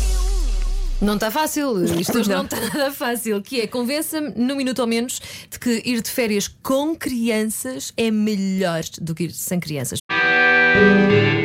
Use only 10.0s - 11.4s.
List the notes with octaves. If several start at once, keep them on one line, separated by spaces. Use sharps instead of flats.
E3 B3 G4
G3 G#4
A2 D3